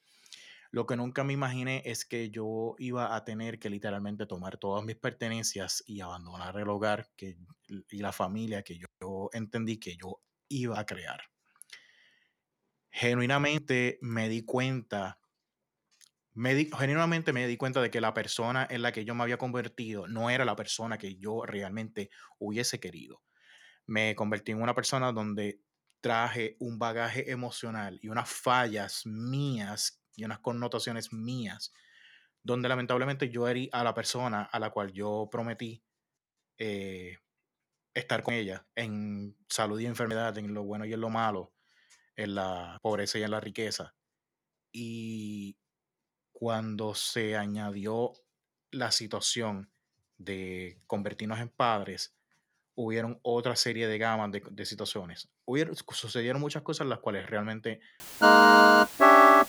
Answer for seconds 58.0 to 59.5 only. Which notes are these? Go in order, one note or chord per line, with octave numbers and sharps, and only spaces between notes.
G#3 A#3 D#4 F6 F#6
C#4 D4 G4 C#5 E5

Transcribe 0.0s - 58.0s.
Lo que nunca me imaginé es que yo iba a tener que literalmente tomar todas mis pertenencias y abandonar el hogar que, y la familia que yo entendí que yo iba a crear genuinamente me di cuenta, me di, genuinamente me di cuenta de que la persona en la que yo me había convertido no era la persona que yo realmente hubiese querido. Me convertí en una persona donde traje un bagaje emocional y unas fallas mías unas connotaciones mías, donde lamentablemente yo herí a la persona a la cual yo prometí eh, estar con ella en salud y enfermedad, en lo bueno y en lo malo, en la pobreza y en la riqueza. Y cuando se añadió la situación de convertirnos en padres, hubieron otra serie de gamas de, situaciones. Hubieron, sucedieron muchas cosas las cuales realmente